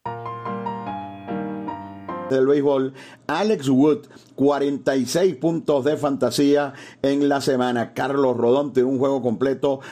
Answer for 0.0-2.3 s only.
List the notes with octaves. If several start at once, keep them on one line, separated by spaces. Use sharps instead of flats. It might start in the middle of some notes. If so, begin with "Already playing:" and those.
A#2 A#5
C6
G3 A#3 C6
A#5
G2 G#5
D#3 G3 A#3
G2 A#5
F3 C4 C6